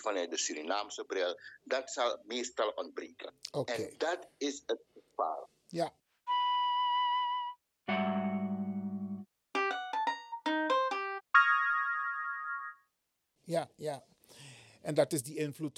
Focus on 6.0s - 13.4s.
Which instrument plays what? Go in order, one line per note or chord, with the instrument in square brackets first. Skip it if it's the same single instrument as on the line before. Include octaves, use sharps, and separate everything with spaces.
[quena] B5
[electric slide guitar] G#2 G3 F#4 E5 F#5
[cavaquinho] G4
F#5
A5
A#5
D#4
C5
G4
[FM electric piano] C#6 D#6 F6 G#6 A#6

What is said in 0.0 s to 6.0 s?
vanuit de Surinaamse bril, dat zal meestal ontbreken. En dat is het gevaar. Ja,